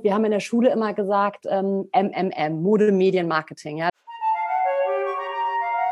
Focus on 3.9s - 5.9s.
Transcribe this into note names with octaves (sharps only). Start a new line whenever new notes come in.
A#5
A5
F5
F#5
C#5
G4
C#6
A#5
A#5
F5
F#5